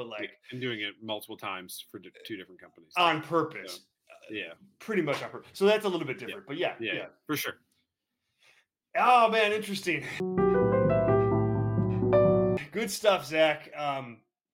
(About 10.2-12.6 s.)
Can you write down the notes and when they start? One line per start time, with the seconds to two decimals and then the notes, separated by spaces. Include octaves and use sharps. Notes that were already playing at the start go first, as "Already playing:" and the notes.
Already playing: F#3
10.37 B1 G4
10.54 B4
10.61 A2
10.72 C5
10.85 B1 E5
11.07 A2 G4
11.31 A2
11.55 A2
11.78 B1
12.02 B2
12.13 D5
12.25 F#3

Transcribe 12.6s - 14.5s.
Good stuff, Zach. Um,